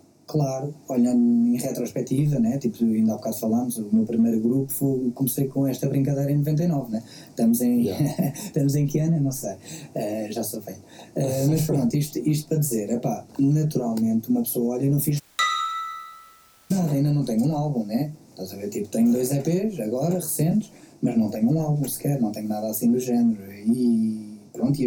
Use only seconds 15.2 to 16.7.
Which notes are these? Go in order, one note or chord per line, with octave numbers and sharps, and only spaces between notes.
D#6 E6 B6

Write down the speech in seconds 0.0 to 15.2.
claro, olhando em retrospectiva, né? tipo, ainda há bocado falámos, o meu primeiro grupo foi, comecei com esta brincadeira em 99, né? estamos, em, Yeah. estamos em que ano? Não sei, Eh, já sou velho. Eh, mas pronto, isto, isto para dizer, epá, naturalmente uma pessoa olha, eu não fiz